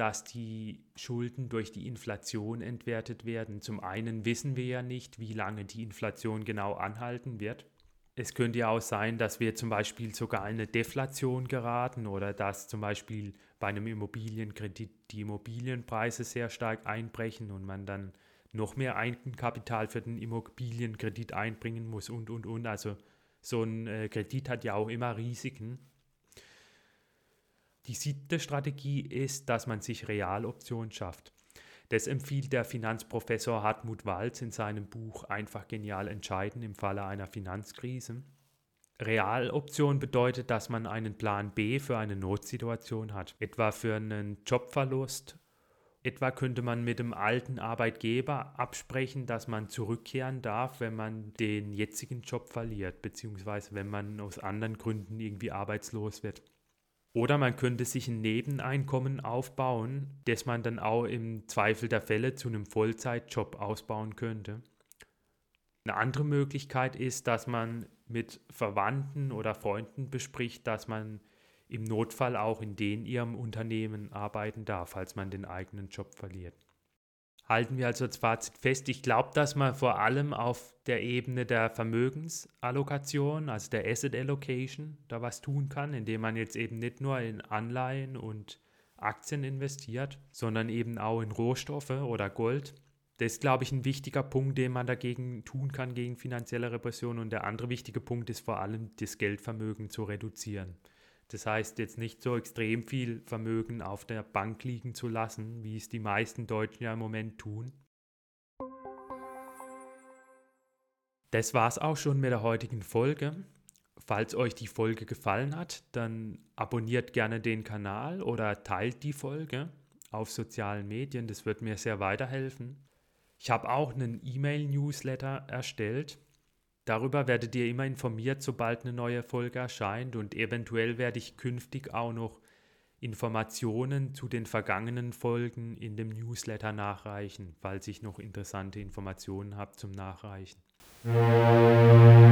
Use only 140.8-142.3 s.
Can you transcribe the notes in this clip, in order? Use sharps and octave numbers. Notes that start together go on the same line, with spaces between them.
A#2